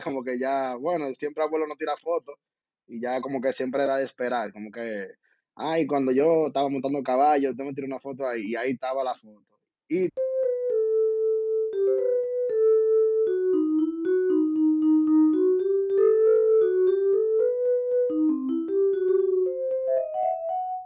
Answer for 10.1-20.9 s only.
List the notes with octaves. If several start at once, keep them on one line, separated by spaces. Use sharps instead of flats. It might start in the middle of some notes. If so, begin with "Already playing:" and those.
C5
B4
A4
G4
C5
B4
B4
A4
F#4
D#4
E4
F#4
D#4
D#4
D#4
D#4
F#4
G4
G4
A4
B4
A4
F#4
G4
A4
B4
B4
B4
D#4
C4
E4
G4
F#4
G4
F#4
C5
C5
E5
D#5
F#5
E5
F#5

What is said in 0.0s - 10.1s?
como que ya, bueno, siempre abuelo no tira fotos. Y ya como que siempre era de esperar, como que, ay, cuando yo estaba montando caballo, tengo que tirar una foto ahí, y ahí estaba la foto. Y